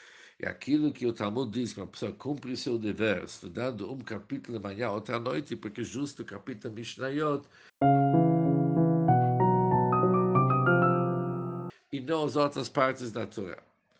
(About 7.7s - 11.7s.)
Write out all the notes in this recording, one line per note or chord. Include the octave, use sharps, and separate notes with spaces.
C#3 F5
E3
C#3
E3
B2 F#5
F#3 A#5
B2 A5
D#6
F#3
D6
C3 D6
D#6
F3 F6
E6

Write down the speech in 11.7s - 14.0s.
e não as outras partes da Torá.